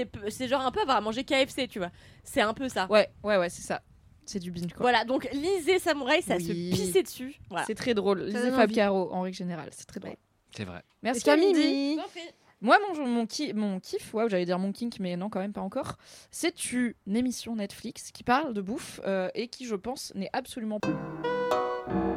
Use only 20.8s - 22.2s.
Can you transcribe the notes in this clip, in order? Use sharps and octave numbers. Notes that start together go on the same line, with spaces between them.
C2 D#3 C5
B4
F#3 D#5 C#6
C2 F#2 B2